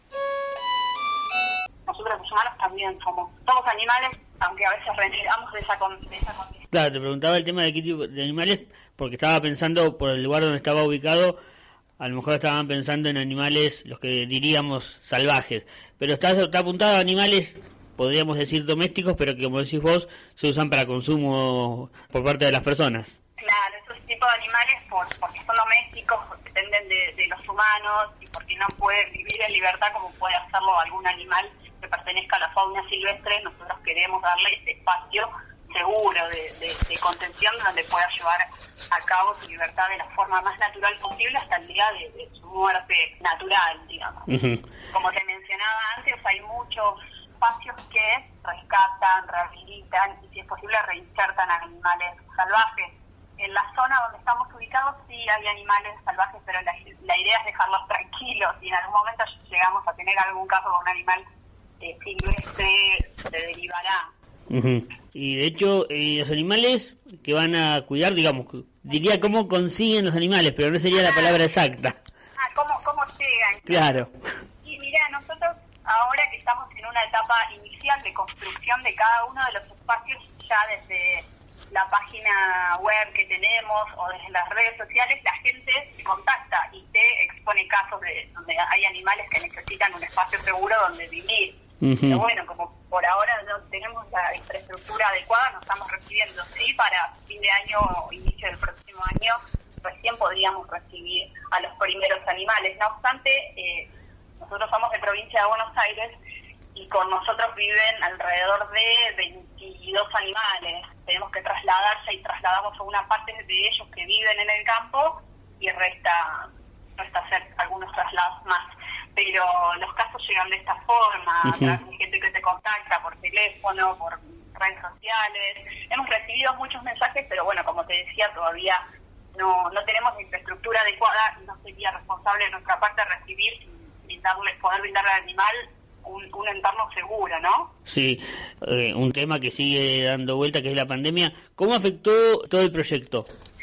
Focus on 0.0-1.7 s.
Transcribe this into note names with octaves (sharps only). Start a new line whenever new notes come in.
C#5
B5
D6
F#5 E6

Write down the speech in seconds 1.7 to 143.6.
nosotros los humanos también somos, somos animales, aunque a veces renegamos de esa, de esa condición. Claro, te preguntaba el tema de qué tipo de animales, porque estaba pensando por el lugar donde estaba ubicado, a lo mejor estaban pensando en animales, los que diríamos salvajes, pero está, está apuntado a animales, podríamos decir domésticos, pero que como decís vos, se usan para consumo por parte de las personas. Estos tipos de animales, por, porque son domésticos, porque dependen de, los humanos y porque no pueden vivir en libertad como puede hacerlo algún animal que pertenezca a la fauna silvestre, nosotros queremos darle ese espacio seguro de, contención donde pueda llevar a cabo su libertad de la forma más natural posible hasta el día de, su muerte natural, digamos. Como te mencionaba antes, hay muchos espacios que rescatan, rehabilitan y si es posible reinsertan animales salvajes. En la zona donde estamos ubicados sí hay animales salvajes, pero la, idea es dejarlos tranquilos y en algún momento llegamos a tener algún caso con un animal eh, silvestre, se derivará y de hecho, eh, los animales que van a cuidar, digamos, diría cómo consiguen los animales, pero no sería la palabra exacta. Ah, ¿cómo, cómo llegan? Claro. Y mira, nosotros ahora que estamos en una etapa inicial de construcción de cada uno de los espacios, ya desde la página web que tenemos o desde las redes sociales, la gente se contacta y te expone casos de donde hay animales que necesitan un espacio seguro donde vivir. Pero bueno, como por ahora no tenemos la infraestructura adecuada, nos estamos recibiendo. Sí, para fin de año o inicio del próximo año, recién podríamos recibir a los primeros animales. No obstante, eh, nosotros somos de provincia de Buenos Aires y con nosotros viven alrededor de 22 animales. Tenemos que trasladarse y trasladamos a una parte de ellos que viven en el campo y resta, resta hacer algunos traslados más pero los casos llegan de esta forma, gente que te contacta por teléfono, por redes sociales. Hemos recibido muchos mensajes, pero bueno, como te decía, todavía no, no tenemos infraestructura adecuada y no sería responsable de nuestra parte recibir y darle, poder brindarle al animal un, un entorno seguro, ¿no? Sí, eh, un tema que sigue dando vuelta, que es la pandemia. ¿Cómo afectó todo el proyecto?